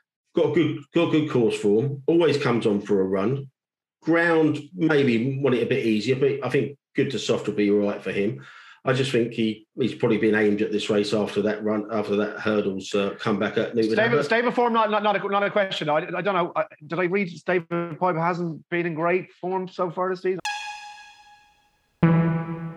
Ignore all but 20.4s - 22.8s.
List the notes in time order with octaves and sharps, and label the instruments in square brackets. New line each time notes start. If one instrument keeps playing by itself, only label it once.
[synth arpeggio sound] G#5
E3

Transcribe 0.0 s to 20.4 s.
Got a good got good course form. Always comes on for a run. Ground maybe want it a bit easier, but I think good to soft will be all right for him. I just think he he's probably been aimed at this race after that run after that hurdles uh, come back at Newton. Stable, stable form, not, not not a not a question. I, I don't know. did I read David Pipe hasn't been in great form so far this season?